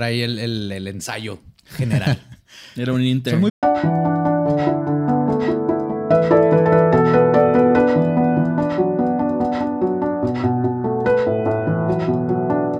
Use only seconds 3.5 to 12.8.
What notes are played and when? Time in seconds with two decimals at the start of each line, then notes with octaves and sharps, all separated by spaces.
3.63 D4 D5 F#5
3.83 E3
4.05 D4
4.25 D4
4.45 D3
4.67 E4
4.87 D3
5.08 B3
5.28 A3
5.48 E4
5.69 E4
5.89 A3
6.10 E3 B4 E5
6.31 E4 A4 D5
6.52 E3 B4
6.66 A4
6.72 E3 B4
6.92 B2 A4
7.13 B3 B4
7.34 B3 A4 D5
7.54 B3 B4
7.75 D4 B4
7.96 E3
8.17 B3
8.37 E3
8.58 D4
8.78 F#3
8.99 B3
9.19 D4
9.40 B3
9.61 D4
9.81 F#3
10.02 D4
10.23 B2
10.43 B2
10.64 B2
10.84 A3
11.05 A3 B4
11.27 A2
11.46 A2
11.67 E3
11.88 F#3
12.08 B2
12.29 F#3
12.50 D4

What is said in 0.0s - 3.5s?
ahí el, ensayo general. Era un inter. Son muy